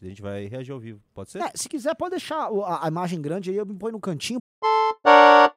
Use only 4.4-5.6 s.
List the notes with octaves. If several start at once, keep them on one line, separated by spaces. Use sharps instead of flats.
A4 C6
D4 A#4 C#5 D5 F#5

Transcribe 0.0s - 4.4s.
A gente vai reagir ao vivo. Pode ser? É, se quiser, pode deixar a, a, imagem grande aí, eu me ponho no cantinho,